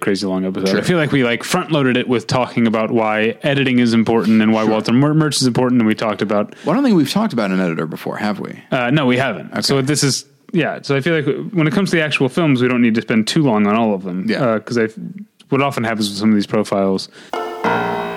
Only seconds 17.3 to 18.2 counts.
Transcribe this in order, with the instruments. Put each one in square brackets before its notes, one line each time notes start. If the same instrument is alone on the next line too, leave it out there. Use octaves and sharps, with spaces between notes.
[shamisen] F4 A4
[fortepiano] A#1 [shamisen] A4 A#4